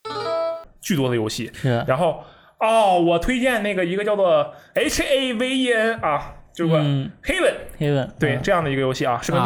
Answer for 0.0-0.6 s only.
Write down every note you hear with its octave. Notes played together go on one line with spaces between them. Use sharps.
A4
D4
G#4
A#4
E4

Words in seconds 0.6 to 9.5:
巨多的游戏，是。然后 哦，我推荐那个一个叫做 H A V E N 啊，就是 heaven 对、这样的一个游戏啊，是个啊。